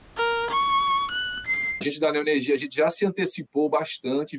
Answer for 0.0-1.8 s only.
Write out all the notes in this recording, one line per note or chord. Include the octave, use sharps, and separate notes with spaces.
A#4
C#6
F#6
C7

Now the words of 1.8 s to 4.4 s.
gente da Neoenergia, a gente já se antecipou bastante,